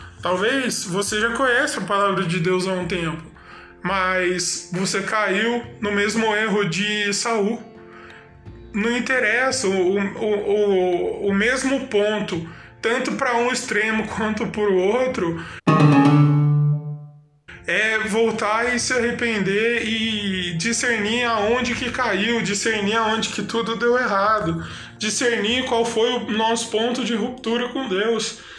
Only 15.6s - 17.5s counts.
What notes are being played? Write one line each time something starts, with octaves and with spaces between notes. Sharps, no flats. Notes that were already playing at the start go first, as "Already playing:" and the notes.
D#3
D3
C#3
D3